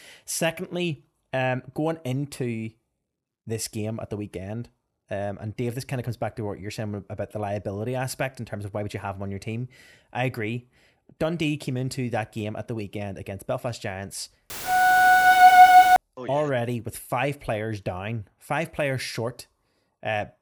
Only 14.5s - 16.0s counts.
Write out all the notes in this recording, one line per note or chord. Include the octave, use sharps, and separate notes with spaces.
F#5